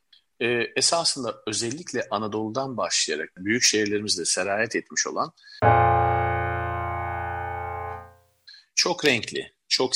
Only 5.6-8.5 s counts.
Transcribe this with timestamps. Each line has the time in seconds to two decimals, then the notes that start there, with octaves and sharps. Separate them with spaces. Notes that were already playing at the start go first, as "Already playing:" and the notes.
5.62 F2 A#2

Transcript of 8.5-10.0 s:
çok renkli, çok